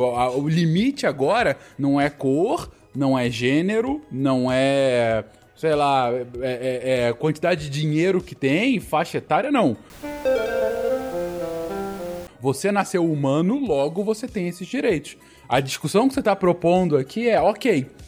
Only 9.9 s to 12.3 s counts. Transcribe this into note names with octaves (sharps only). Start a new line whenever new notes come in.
D4
C4 C5
A3 A#4
A#3 C5
A3
A#3
A#3
C4
F3
E3
G3
F3